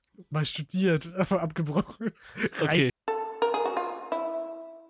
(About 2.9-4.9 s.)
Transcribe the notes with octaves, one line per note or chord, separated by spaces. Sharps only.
A4
A#4
G#4
F#4
F4
E4